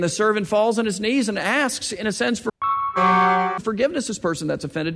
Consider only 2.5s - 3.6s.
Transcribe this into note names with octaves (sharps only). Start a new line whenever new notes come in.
C#6 E6
F#3 G4 C#6